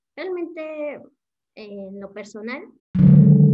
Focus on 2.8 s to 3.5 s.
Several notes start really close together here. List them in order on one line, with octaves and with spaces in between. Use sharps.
F#3 D3 G#3 D#3